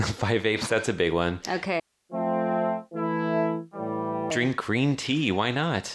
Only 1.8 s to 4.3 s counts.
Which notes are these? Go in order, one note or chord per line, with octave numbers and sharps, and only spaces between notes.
F3 A3 C4
E3 A3 E4
A2 E3 G3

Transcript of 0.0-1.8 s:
buy vapes, that's a big one. Okay.